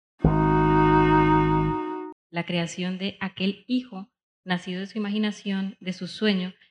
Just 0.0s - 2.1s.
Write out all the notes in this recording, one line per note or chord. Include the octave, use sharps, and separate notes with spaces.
G#1 D#4 F#4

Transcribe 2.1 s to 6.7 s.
la creación de aquel hijo nacido de su imaginación, de su sueño,